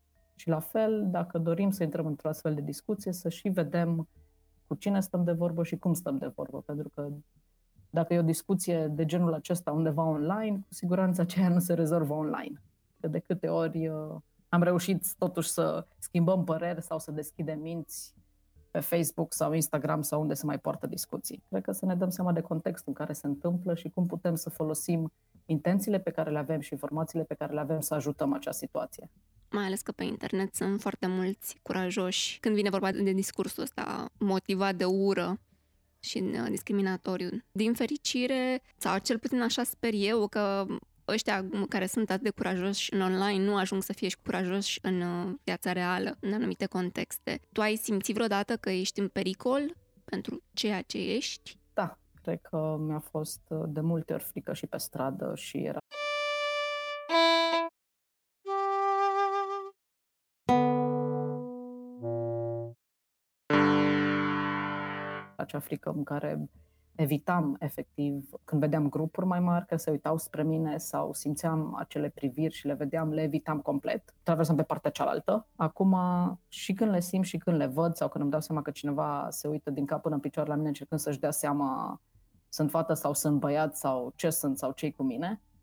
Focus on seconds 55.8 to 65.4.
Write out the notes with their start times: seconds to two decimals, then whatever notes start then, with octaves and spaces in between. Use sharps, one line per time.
55.95 D5
57.10 E4
58.45 G4
60.49 D3 B3
61.99 A#2
63.50 G2 D3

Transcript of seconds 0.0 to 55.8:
Și la fel, dacă dorim să intrăm într-o astfel de discuție, să și vedem cu cine stăm de vorbă și cum stăm de vorbă, pentru că dacă e o discuție de genul acesta undeva online, cu siguranță aceea nu se rezolvă online. Că de câte ori uh, am reușit totuși să schimbăm păreri sau să deschidem minți pe Facebook sau Instagram sau unde se mai poartă discuții. Cred că să ne dăm seama de contextul în care se întâmplă și cum putem să folosim intențiile pe care le avem și informațiile pe care le avem să ajutăm acea situație. Mai ales că pe internet sunt foarte mulți curajoși când vine vorba de discursul ăsta motivat de ură și uh, discriminatoriu. Din fericire, sau cel puțin așa sper eu, că ăștia care sunt atât de curajoși în online nu ajung să fie și curajoși în uh, viața reală, în anumite contexte. Tu ai simțit vreodată că ești în pericol pentru ceea ce ești? Da, cred că mi-a fost uh, de multe ori frică și pe stradă și era